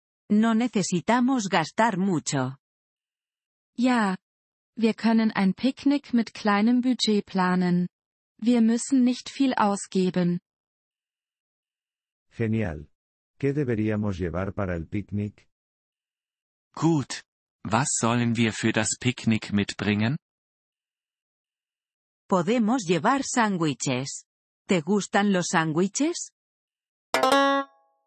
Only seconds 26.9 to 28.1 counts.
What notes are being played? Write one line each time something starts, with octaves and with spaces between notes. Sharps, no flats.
C3
C4
C#4